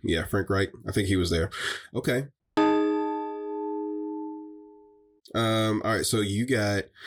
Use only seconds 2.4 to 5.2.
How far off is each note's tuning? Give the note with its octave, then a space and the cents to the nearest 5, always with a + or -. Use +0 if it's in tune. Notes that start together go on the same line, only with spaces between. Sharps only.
D#4 +0 G#4 +0 A5 +0